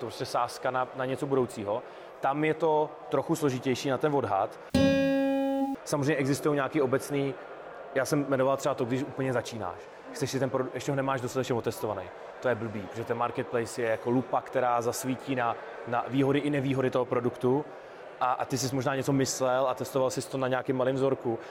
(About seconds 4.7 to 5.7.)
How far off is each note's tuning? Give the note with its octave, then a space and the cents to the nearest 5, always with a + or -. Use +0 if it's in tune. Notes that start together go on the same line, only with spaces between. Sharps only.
C#4 -30